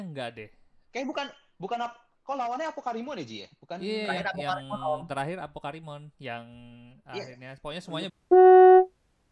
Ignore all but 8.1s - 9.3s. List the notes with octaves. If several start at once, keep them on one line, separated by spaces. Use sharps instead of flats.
F#4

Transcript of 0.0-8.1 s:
enggak deh. Kayak bukan bukan ap- kok lawannya Apokarimon ya, Ji ya? Bukan Iya, terakhir yang Apokarimon, Om. terakhir Apokarimon yang Iya. akhirnya pokoknya semuanya